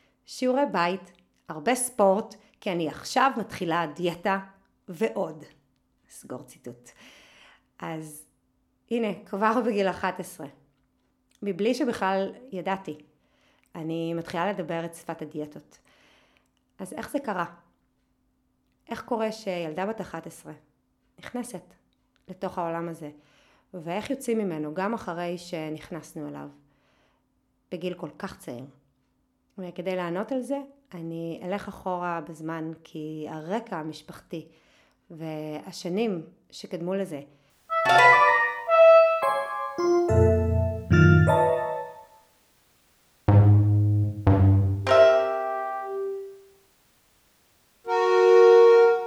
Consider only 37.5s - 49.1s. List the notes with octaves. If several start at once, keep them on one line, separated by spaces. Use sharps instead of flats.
E5
F#4 F5 A5
B4 B5
D5
A#5
E5
C#5 G#5 C6 D6
F4 C6
F2 A#2 A4 E5
F#2 A2 D#3 F4 F6 A6
B4 C#5 D#5 E5 A5 A#5
G#2
G2
C4 G4 A#4 E5
F#4 A#4